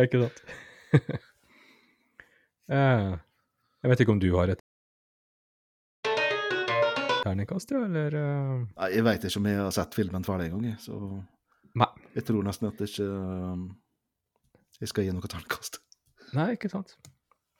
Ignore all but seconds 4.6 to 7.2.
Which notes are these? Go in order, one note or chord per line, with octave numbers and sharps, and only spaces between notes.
A3
D#4
G#4
F#4
A#2
A#4
C#4
B4